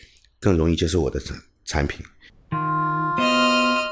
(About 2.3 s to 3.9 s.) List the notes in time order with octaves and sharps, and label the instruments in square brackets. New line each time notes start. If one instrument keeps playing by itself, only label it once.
[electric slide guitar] D#3 [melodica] F4
[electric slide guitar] B3 F#4 C5 [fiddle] D#5 F6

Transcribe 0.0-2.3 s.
更容易接受我的产产品。